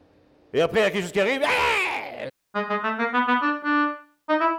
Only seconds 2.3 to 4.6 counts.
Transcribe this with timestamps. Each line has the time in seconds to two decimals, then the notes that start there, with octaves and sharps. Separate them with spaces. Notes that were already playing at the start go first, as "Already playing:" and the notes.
2.55 G#3
2.69 G#3
2.84 A3
2.99 A#3
3.13 B3
3.28 B3
3.42 D4
3.64 D4
4.29 D#4
4.40 E4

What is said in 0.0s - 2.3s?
et après, il y a quelque chose qui arrive, Ah